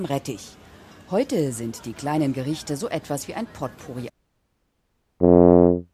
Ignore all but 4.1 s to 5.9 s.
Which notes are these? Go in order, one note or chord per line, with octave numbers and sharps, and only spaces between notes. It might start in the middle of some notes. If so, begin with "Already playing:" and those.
F2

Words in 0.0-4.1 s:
Rettich. Heute sind die kleinen Gerichte so etwas wie ein Potpourri